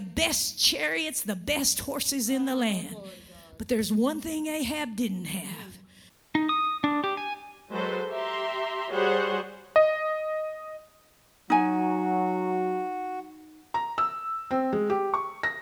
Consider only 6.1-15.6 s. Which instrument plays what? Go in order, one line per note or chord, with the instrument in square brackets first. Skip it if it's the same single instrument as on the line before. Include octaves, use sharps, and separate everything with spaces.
[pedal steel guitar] D#4
D#6
D4
G4
G#5
[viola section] F#3 G#3 A4 B4 C5
G4 E5 A#5 C6
G3 F#4 G#4 C5 C#5 F#5
[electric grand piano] D#5
[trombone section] F#3 [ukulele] D#4 G#5 [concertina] F#4
[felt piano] A#5
E6
C4
G#3
G4
C#6
A#6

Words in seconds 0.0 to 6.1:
best chariots, the best horses in the oh, land. But there's one thing Ahab didn't have